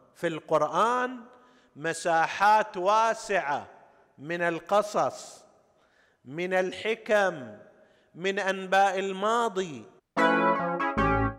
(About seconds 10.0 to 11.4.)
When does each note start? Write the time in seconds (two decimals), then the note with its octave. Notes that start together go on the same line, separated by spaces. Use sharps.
10.16 F3 A3 C#4 E4 B4
10.55 F3 C#4
10.80 C#4 E4 G#4
10.97 A1 C#4 G4